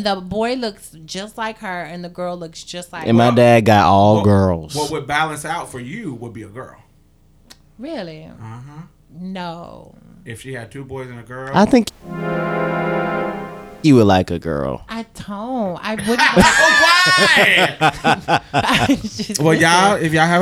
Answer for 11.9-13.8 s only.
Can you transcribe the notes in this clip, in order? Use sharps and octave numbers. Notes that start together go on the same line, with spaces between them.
E3 G3 G#3 C4 F4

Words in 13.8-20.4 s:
you would like a girl I don't. I wouldn't. Why? Just Well, y'all, if y'all have